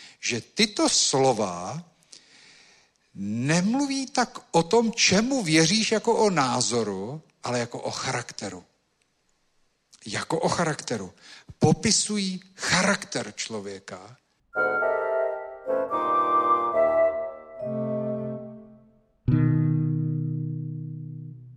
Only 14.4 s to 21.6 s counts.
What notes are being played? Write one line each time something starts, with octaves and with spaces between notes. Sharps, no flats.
D2 G#2 B3 F#5 F6
G4 A4 A#4 C5 D#5 E5
F2 B2 A3 C#4 B4 C5
G2 A#2 D#4 C6 D6
D#2 E5
C3 A3 D#5
B2 D#3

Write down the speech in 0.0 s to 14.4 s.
že tyto slova nemluví tak o tom, čemu věříš jako o názoru, ale jako o charakteru. Jako o charakteru. Popisují charakter člověka,